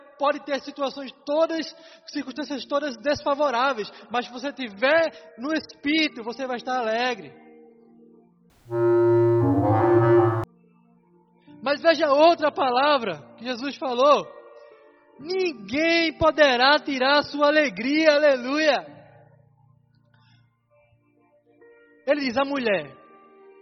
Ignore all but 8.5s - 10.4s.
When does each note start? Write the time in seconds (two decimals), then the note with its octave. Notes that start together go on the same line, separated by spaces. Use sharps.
8.68 A#2
9.42 F#2
9.52 G2
9.61 G#2
9.71 A2
9.80 A#2
10.00 A#2
10.18 A2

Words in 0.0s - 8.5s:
pode ter situações todas, circunstâncias todas desfavoráveis, mas se você tiver no Espírito, você vai estar alegre.